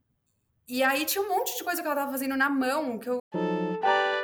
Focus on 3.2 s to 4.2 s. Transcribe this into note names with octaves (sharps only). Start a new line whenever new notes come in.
F3 F#3 D#4 A4
G4 B4 D5 G5 A5 A#5